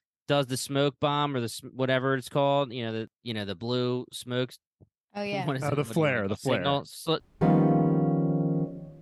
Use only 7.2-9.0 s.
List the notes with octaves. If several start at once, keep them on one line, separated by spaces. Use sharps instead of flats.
D#3 F3 G3 A#3 B3 C#4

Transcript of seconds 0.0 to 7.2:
does the smoke bomb or the whatever it's called, you know, the you know the blue smokes Oh yeah. What is Uh, it? the What do you flare, the it? Signal, flare.